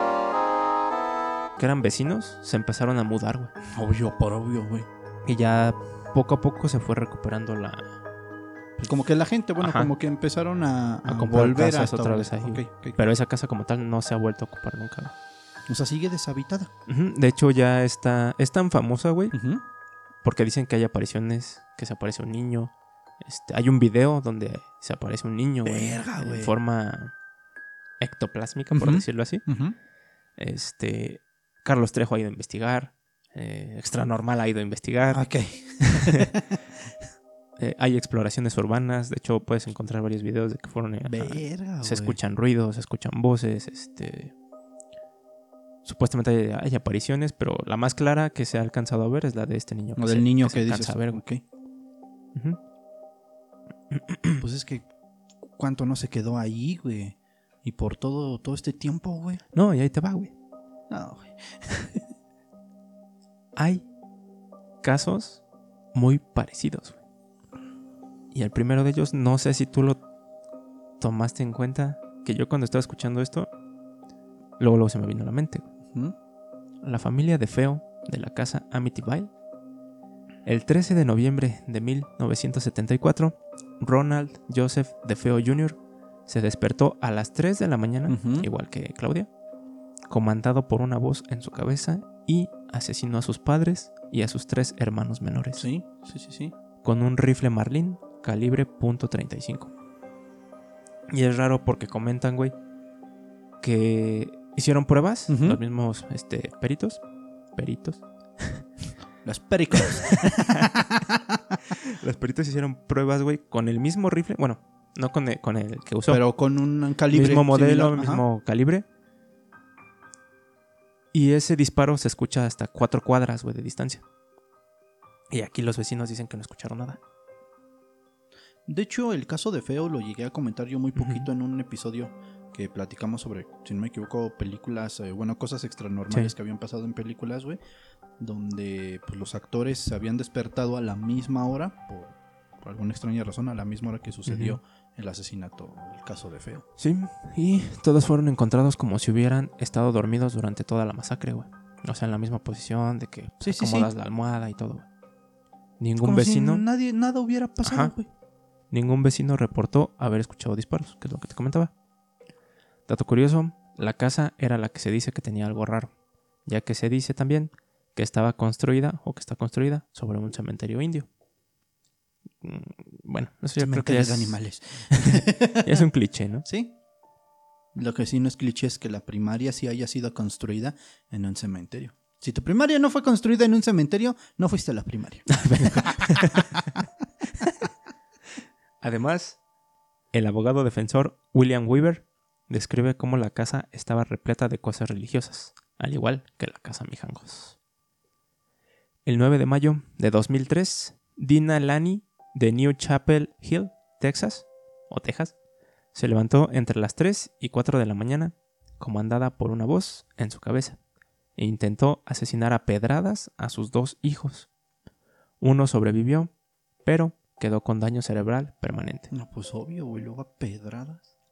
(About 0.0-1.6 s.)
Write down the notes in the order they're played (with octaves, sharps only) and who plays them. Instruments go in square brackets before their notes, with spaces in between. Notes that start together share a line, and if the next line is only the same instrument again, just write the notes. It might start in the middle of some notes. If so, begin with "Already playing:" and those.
Already playing: [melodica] G3 A#3 C#4 F4
C4 D#4 G#4
B3 E4 A4